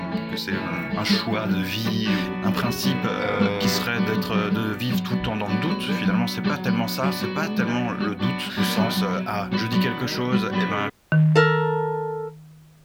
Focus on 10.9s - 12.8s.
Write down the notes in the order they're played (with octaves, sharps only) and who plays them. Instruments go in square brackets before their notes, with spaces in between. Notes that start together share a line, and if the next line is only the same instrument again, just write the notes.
[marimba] D#3
[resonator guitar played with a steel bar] A4 A#4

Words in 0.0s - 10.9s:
c'est un, choix de vie un principe euh, qui serait d'être de vivre tout le temps dans le doute. Finalement, c'est pas tellement ça. C'est pas tellement le doute au sens euh, ah je dis quelque chose et ben